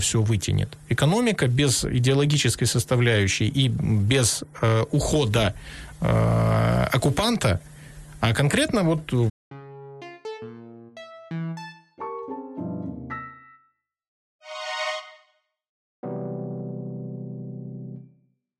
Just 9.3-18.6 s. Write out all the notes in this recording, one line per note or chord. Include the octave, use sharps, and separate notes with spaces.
C#3
F4
A4
A#2
E5
E3
A5
G4 A#4 A5 C#6
C4 C#4 G#4 A5
G2 B2 F3 D4 E4
D#2 C3
E6 A#6 B6
D#5 F#5 A#5 C6 C#6
C3 E3 F#3 G3 B3